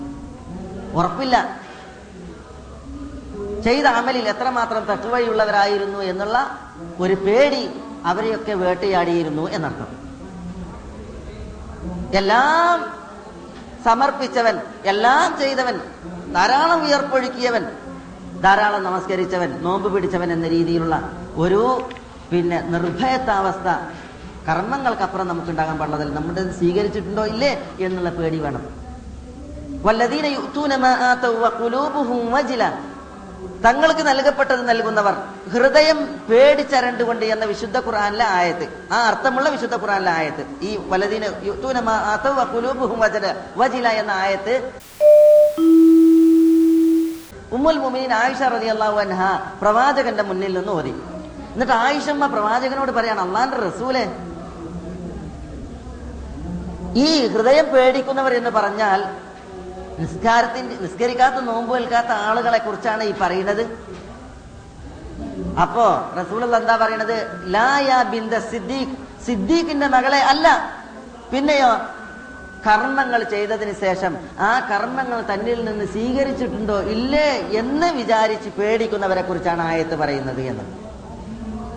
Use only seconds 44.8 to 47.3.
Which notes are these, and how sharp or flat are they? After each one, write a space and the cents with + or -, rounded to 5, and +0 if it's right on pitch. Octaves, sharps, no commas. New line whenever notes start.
D5 +35
E4 -20